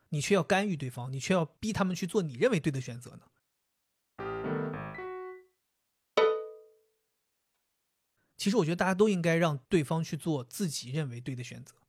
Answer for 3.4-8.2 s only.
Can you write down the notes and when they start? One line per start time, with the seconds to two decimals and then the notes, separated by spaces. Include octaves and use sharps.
4.18 A1 G4 D#6 F6
4.44 C3 D#3 G3 A3 B3 A4
4.73 G#1
4.95 F#4 B6
6.17 A4 B4 D#5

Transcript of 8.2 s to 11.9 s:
其实我觉得大家都应该让对方去做自己认为对的选择，